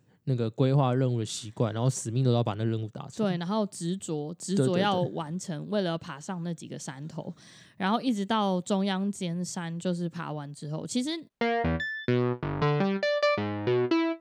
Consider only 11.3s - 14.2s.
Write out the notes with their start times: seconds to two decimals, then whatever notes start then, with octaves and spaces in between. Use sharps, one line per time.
11.41 A#3
11.64 E2
11.80 A6
12.08 B2
12.43 G1
12.62 D3
12.80 G3
13.03 D5
13.23 D5
13.37 G#2
13.67 B2
13.91 E4